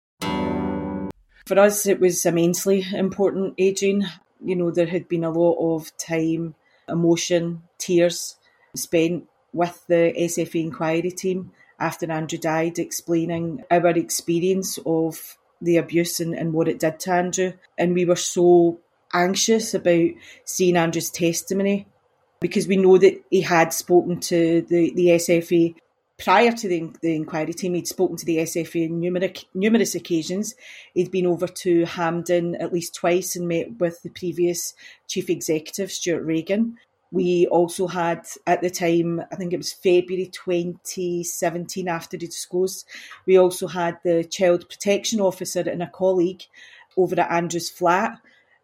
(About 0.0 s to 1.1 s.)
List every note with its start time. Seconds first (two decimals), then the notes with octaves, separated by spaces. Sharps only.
0.22 E2 G2 F#3 G3